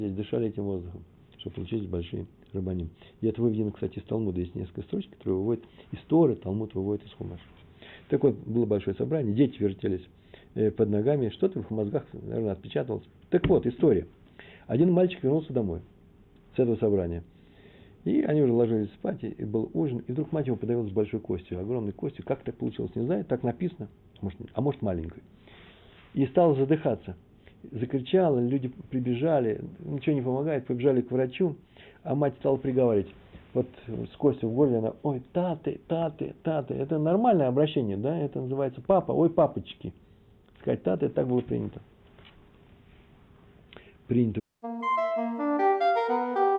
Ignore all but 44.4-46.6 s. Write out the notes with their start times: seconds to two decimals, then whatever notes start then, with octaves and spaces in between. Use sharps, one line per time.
44.63 A#3
44.83 C6
44.98 E5
45.17 A#3
45.39 D4
45.59 G4
45.81 F5
45.96 A#4
46.09 B3
46.36 G4